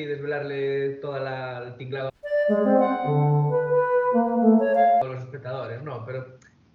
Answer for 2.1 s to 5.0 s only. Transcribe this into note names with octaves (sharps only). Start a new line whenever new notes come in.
D5
G#3
C4
F#5
D3
B4
B4
A#3
A3
C#5
F5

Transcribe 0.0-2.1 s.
y desvelarle todo el tinglado